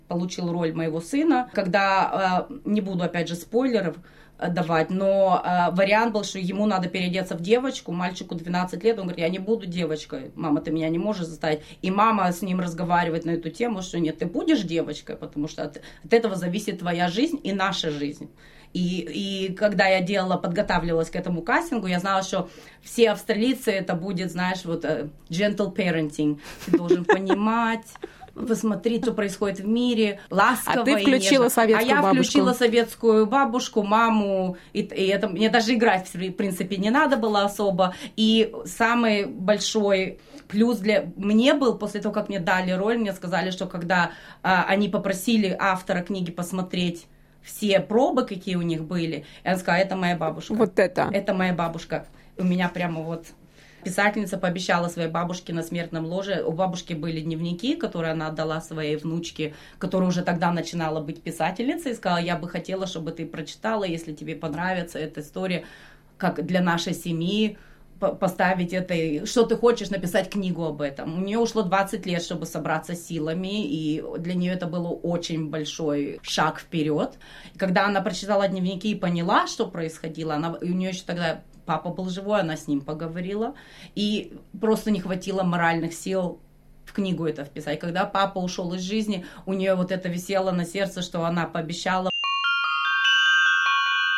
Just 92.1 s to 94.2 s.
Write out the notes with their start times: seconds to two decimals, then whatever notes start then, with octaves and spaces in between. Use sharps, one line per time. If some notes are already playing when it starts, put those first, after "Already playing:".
Already playing: F7
92.24 C#6
92.44 F6
92.64 D#6
92.85 G6
93.04 G6 E7 F#7
93.26 G6
93.46 F#6
93.66 C#6
93.86 C#6